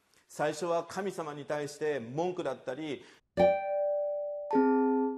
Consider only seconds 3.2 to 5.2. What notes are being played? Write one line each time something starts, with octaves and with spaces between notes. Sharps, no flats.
D5 G5
C4 G#4 A5